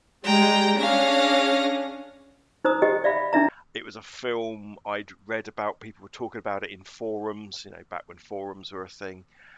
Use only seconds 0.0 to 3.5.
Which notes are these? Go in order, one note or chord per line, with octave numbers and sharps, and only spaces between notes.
G3 G#3 G5 A#5
C#4 D4 G#4 F5 A#6
D#4 C5 A#5 D#6
G4 D#5 G5
D5 E5 F5 B5
D4 D#4 E5 A#5